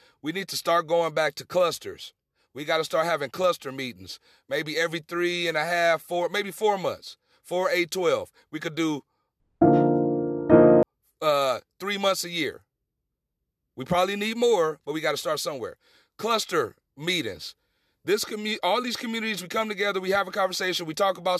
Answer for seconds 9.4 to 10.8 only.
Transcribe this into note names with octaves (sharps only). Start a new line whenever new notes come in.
D3 F3 A#3 D#4 F5
D3 F3 A#3 D#4 D#5